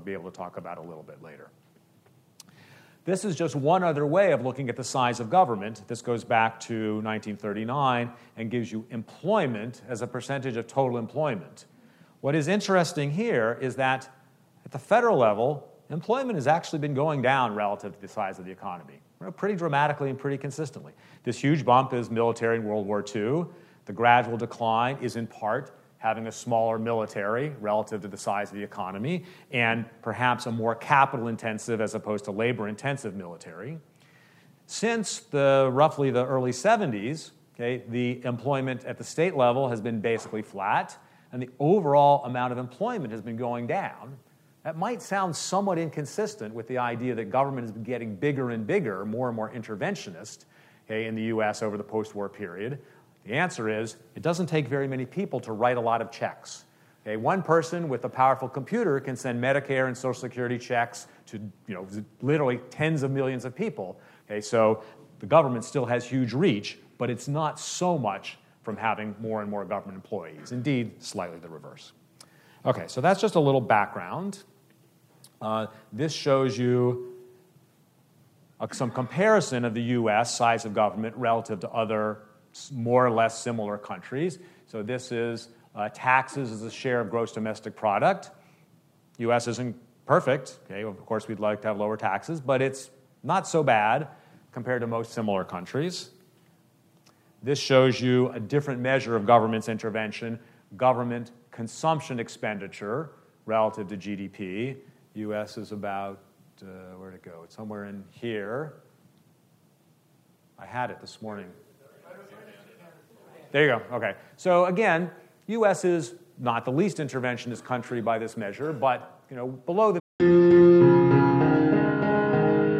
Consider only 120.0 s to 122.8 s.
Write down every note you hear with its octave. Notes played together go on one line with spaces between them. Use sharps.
F3
F3
C#3
C#3
D#3
G#3
G#3
D#3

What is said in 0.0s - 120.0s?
be able to talk about a little bit later. This is just one other way of looking at the size of government. This goes back to 1939 and gives you employment as a percentage of total employment. What is interesting here is that at the federal level, employment has actually been going down relative to the size of the economy, pretty dramatically and pretty consistently. This huge bump is military in World War II. The gradual decline is in part having a smaller military relative to the size of the economy and perhaps a more capital intensive as opposed to labor intensive military. Since the roughly the early 70s, okay, the employment at the state level has been basically flat, and the overall amount of employment has been going down. That might sound somewhat inconsistent with the idea that government has been getting bigger and bigger, more and more interventionist okay, in the US over the post war period. The answer is it doesn't take very many people to write a lot of checks. Okay, one person with a powerful computer can send Medicare and Social Security checks to you know, literally tens of millions of people. Okay, so the government still has huge reach, but it's not so much from having more and more government employees. Indeed, slightly the reverse. Okay, so that's just a little background. Uh, this shows you uh, some comparison of the US size of government relative to other more or less similar countries. So this is uh, taxes as a share of gross domestic product. US isn't perfect. Okay, of course, we'd like to have lower taxes, but it's not so bad compared to most similar countries. This shows you a different measure of government's intervention, government consumption expenditure relative to GDP. US is about, uh, where'd it go? It's somewhere in here. I had it this morning. There you go. Okay. So again, US is not the least interventionist country by this measure, but you know, below the